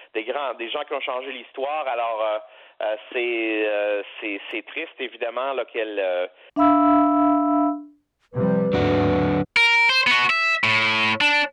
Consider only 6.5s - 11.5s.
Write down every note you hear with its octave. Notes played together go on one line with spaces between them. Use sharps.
D4 E5 F5 B5 E6
C3 F3 G3 B4
D#2 G#2 D3 F#3 D4 F#4
A#4
C5
B3 F#4
E5
A2
D4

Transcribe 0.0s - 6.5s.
des grands, des gens qui ont changé l'histoire. Alors c'est c'est triste évidemment là qu'elle